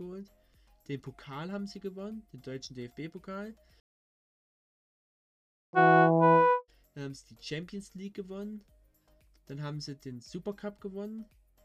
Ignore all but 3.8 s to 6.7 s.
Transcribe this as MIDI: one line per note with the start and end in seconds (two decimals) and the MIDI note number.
5.76 6.40 52
5.76 6.05 66
6.21 6.54 71